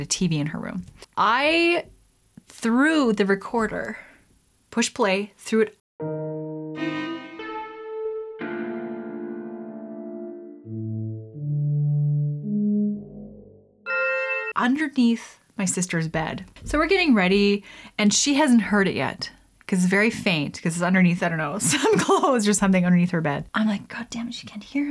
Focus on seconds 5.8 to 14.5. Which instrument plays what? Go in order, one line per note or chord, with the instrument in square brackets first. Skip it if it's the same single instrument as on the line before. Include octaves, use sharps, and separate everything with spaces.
[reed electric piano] D#3 D#4 A#4
[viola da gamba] C4 D#4 E4
[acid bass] A4
[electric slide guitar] A3 A#3 D4 F4
[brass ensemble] A2
D3
G#3
G1
[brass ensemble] A4 C5 [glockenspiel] F6 A#6 [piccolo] E7